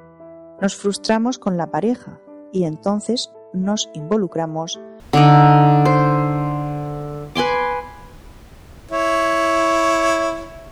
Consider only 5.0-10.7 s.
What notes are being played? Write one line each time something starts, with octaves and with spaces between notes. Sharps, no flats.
D3 D4 D#4
C5
B4 G#5 C6 D6
E4 C#5